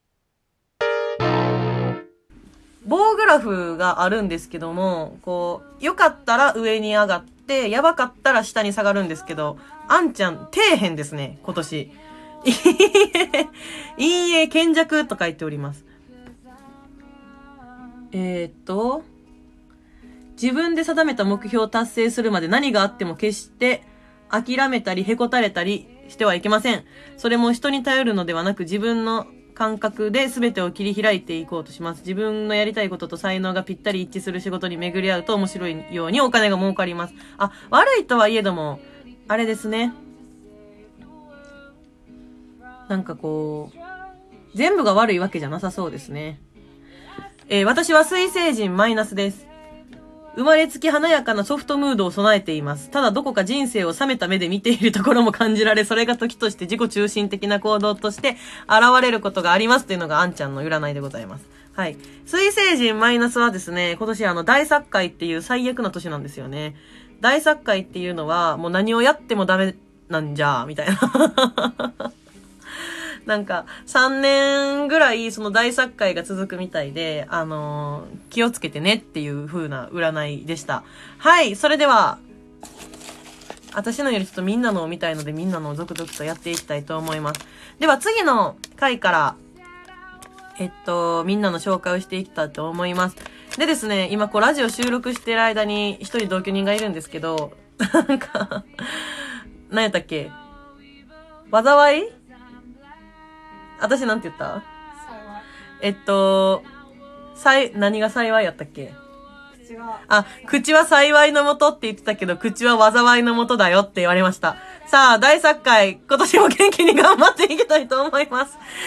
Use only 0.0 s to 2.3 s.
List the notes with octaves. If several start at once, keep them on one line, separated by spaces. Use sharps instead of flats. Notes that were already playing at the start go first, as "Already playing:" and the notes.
G#4 A#4 D5
B1 D#4 F4 A4